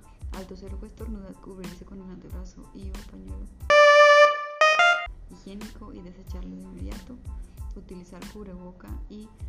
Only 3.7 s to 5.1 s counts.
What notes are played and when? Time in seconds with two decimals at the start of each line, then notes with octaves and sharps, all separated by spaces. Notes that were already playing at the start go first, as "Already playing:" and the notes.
Already playing: D5
4.61 D#5
4.79 F5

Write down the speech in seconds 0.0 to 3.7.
al toser o estornudar cubrirse con el antebrazo y o pañuelo